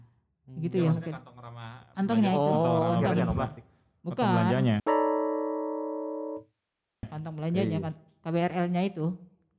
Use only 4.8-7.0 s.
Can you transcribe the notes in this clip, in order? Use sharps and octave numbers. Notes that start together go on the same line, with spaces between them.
D#4 A4 C#5 D5 A#5 B5